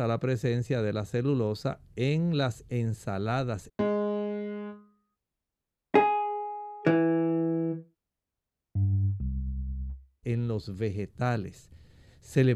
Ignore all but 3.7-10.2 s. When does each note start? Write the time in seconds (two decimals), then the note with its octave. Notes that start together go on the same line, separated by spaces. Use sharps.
3.79 G#3
5.95 G#4
6.87 E3
8.75 G2
9.20 C2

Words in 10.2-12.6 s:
en los vegetales. Se le